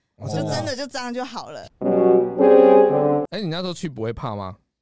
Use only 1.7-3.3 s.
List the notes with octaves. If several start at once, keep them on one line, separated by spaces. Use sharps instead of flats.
B2 F#3 G3 C#4
G3 C4 C#4 G#4
D3 C4